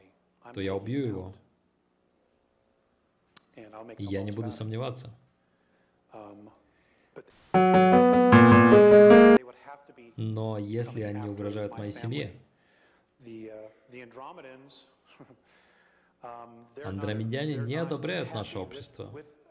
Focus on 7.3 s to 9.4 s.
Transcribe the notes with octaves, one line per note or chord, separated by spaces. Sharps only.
F#3
F#3
B3
B3
A#2
A#2
G#3
G#3
A#3